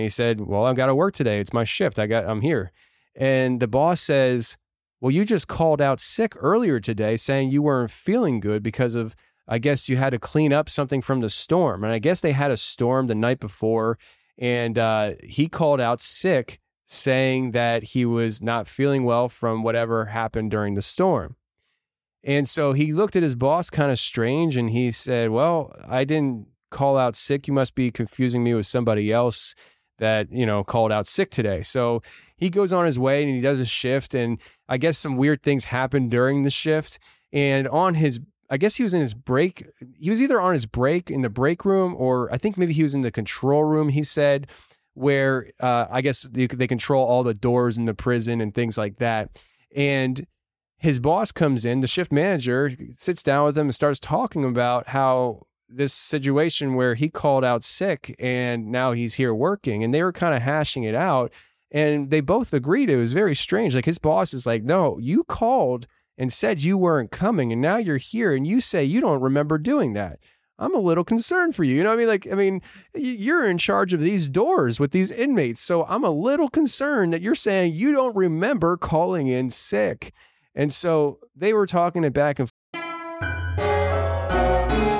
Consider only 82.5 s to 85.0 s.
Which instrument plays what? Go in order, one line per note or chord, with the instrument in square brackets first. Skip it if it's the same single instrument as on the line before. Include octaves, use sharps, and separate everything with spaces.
[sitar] E4
[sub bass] F2 [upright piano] F#6 G6 D7
[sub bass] F2 [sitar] A#2 F#3 [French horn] G#4
[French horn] C4 [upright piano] C#5 E5 E6
[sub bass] A#1 [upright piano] B2 F#6 [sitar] F3 [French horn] F#4
[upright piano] D3 A3 [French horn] D#3 [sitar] A#3 G#4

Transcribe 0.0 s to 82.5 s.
he said, Well, I've got to work today. It's my shift. I got I'm here. And the boss says, Well, you just called out sick earlier today saying you weren't feeling good because of I guess you had to clean up something from the storm. And I guess they had a storm the night before and uh, he called out sick, saying that he was not feeling well from whatever happened during the storm. And so he looked at his boss kind of strange and he said, Well, I didn't call out sick. You must be confusing me with somebody else that, you know, called out sick today. So he goes on his way and he does his shift. And I guess some weird things happened during the shift. And on his I guess he was in his break. He was either on his break in the break room, or I think maybe he was in the control room. He said, where uh, I guess they, they control all the doors in the prison and things like that. And his boss comes in, the shift manager sits down with him and starts talking about how this situation where he called out sick and now he's here working, and they were kind of hashing it out. And they both agreed it was very strange. Like his boss is like, "No, you called." And said you weren't coming and now you're here and you say you don't remember doing that. I'm a little concerned for you. You know what I mean? Like, I mean, you're in charge of these doors with these inmates. So I'm a little concerned that you're saying you don't remember calling in sick. And so they were talking it back and